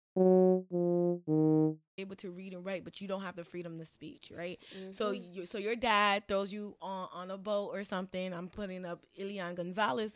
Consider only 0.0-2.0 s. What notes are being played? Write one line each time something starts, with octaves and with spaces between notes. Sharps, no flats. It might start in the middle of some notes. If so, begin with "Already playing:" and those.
F#3
F3
D#3